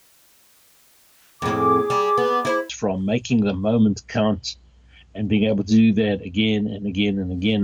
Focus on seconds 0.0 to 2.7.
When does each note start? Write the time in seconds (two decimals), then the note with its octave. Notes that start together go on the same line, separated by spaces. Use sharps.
1.42 F2 A2 G#4 D6
1.90 G3
2.18 B3
2.45 E4 C5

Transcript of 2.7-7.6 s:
from making the moment count and being able to do that again and again and again.